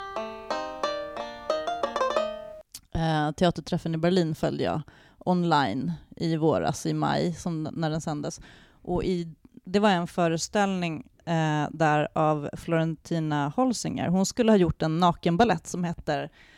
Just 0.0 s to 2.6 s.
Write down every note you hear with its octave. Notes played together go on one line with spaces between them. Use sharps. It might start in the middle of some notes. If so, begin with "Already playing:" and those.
Already playing: G4
A3
C4 D#4
D#3 D5
A#3 D4
D#3 D#5
F5
A#3 D4 D5
D5
C5
D5
A3 D#5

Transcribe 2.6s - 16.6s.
eh, teaterträffen i Berlin följde jag online i våras, i maj, som, när den sändes. Och i, det var en föreställning eh, där av Florentina Holsinger. Hon skulle ha gjort en nakenballett som heter